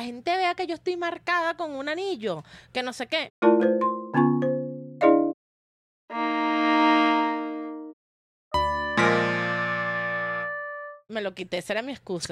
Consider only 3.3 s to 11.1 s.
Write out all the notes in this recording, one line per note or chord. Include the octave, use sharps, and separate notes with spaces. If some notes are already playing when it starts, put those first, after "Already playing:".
A3 E4 F4 A#4 D5 A5
A3 B4 C5
C6
D3 B3 C#4 F4 G#5 C#6
C5
D4 E4 G#4 D5 D#5 F5
A#3 D#4
D2 D5 B5
A#2 F3 G#3 A#4 B6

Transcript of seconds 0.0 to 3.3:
gente vea que yo estoy marcada con un anillo. Que no sé qué.